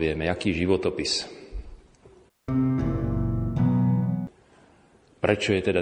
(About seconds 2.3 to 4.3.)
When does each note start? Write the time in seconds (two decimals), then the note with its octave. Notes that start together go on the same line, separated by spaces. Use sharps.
2.48 C3
2.78 F#1 A#2 E3
3.56 B2 E3 F#3 B3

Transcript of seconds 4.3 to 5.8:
Prečo je teda